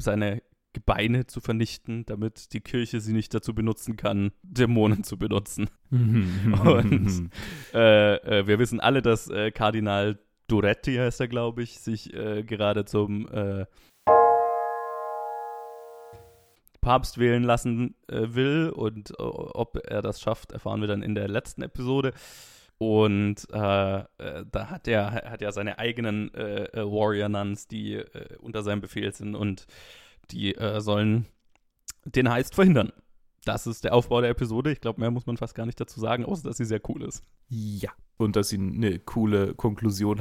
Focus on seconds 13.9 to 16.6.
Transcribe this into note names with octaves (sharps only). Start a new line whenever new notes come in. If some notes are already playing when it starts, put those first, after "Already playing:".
A#4 D#5 F5 G#5 C6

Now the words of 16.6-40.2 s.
Papst wählen lassen äh, will und ob er das schafft, erfahren wir dann in der letzten Episode. Und da hat er hat ja seine eigenen Warrior Nuns, die unter seinem Befehl sind und die äh, sollen den Heist verhindern. Das ist der Aufbau der Episode. Ich glaube, mehr muss man fast gar nicht dazu sagen, außer dass sie sehr cool ist. Ja. Und dass sie eine coole Konklusion